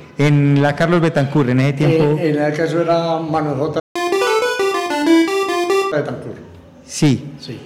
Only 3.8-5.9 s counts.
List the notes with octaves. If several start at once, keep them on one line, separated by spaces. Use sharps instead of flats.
F4
G4
B4
A4
B4
G4
F4
D4
E4
G4
F4
G4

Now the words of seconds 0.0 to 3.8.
En la Carlos Betancourt, en ese tiempo. Eh, en el caso era Manuel J.